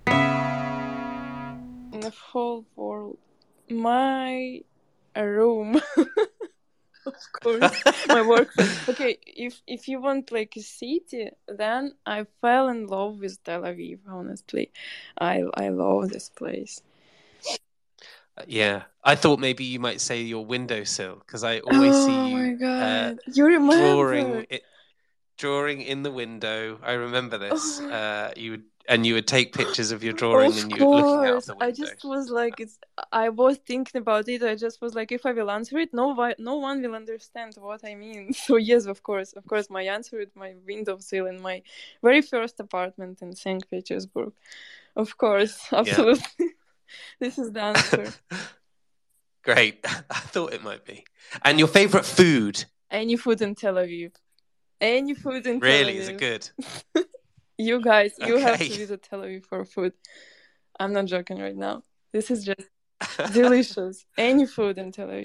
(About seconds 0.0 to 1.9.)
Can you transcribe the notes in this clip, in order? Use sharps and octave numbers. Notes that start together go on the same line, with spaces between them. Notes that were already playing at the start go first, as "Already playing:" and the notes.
C#3 B3 E5 B6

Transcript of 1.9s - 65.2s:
in the whole world. My room. Of course. My workplace. Okay, if if you want like a city, then I fell in love with Tel Aviv, honestly. I I love this place. Uh, Yeah, I thought maybe you might say your windowsill because I always oh see my you uh, you remember? drawing it, drawing in the window. I remember this. Oh. Uh, you would and you would take pictures of your drawing Of and you were looking out the window. I just was like it's I was thinking about it. I just was like if I will answer it, no one no one will understand what I mean. So yes, of course. Of course my answer is my windowsill in my very first apartment in St. Petersburg. Of course. Absolutely. this is the answer. Great. I thought it might be. And your favorite food? Any food in Tel Aviv. Any food in Tel Really? Is it good? You guys, you have to visit Tel Aviv for food. I'm not joking right now. This is just delicious. Any food in Tel Aviv.